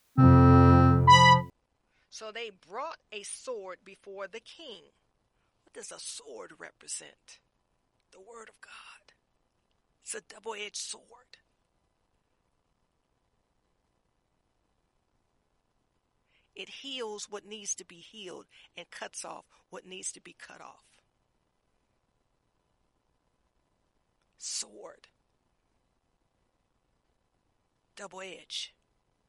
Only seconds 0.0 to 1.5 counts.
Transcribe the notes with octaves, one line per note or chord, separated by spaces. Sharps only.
F2 C3 C4
F3 B5